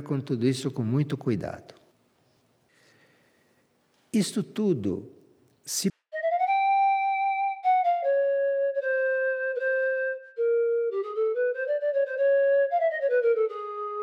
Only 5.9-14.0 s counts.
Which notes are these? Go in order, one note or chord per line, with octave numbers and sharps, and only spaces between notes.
D#5
E5
F5
F#5
G5
F#5
F5
C#5
C#5
C5
B4
C5
A#4
G4
G#4
A4
B4
C5
D5
D5
C#5
C5
C#5
F5
E5
D#5
C#5
B4
A#4
A4
G#4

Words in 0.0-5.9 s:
com tudo isso com muito cuidado. Isto tudo se